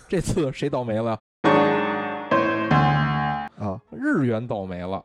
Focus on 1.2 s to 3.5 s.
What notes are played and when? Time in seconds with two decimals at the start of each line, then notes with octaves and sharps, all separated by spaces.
1.44 G#2 D#3 F#3 D4 G#4 C#6
2.31 A2 C5 C#5
2.71 D2